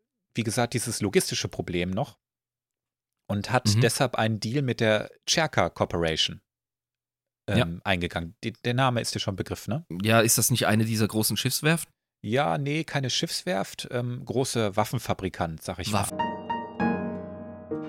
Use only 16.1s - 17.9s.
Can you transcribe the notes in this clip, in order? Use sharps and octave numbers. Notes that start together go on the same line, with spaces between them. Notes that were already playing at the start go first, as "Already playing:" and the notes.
Already playing: F#2 D#3 G#3 D#4
A#5
A#5
F#2 D#3 G#3 D#4 G#5
D#3 A#3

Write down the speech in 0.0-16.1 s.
wie gesagt, dieses logistische Problem noch und hat Mhm. deshalb einen Deal mit der Cherka Corporation ähm, Ja. eingegangen. Die, der Name ist dir schon Begriff, ne? Ja, ist das nicht eine dieser großen Schiffswerften? Ja, nee, keine Schiffswerft, ähm, große Waffenfabrikant, sag ich mal.